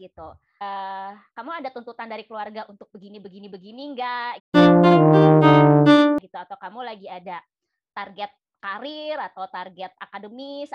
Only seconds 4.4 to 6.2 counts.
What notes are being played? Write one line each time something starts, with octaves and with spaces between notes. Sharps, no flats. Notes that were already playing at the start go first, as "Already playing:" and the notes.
F3 D4
F4
D#3
G4
D3 D#4
D4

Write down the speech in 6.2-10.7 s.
Gitu. Atau kamu lagi ada target karir atau target akademis?